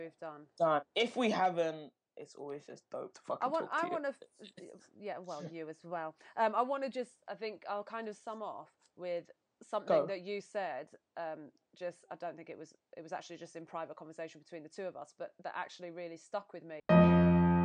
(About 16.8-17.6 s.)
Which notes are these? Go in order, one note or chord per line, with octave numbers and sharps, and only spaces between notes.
F2 D#5